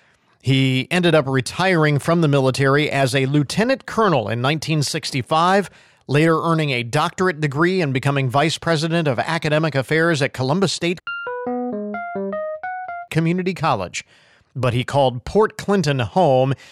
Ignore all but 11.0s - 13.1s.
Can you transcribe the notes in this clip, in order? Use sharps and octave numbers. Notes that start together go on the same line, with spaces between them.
F6
B4
B3
G#3
F5
G3
D#5
F#5
F5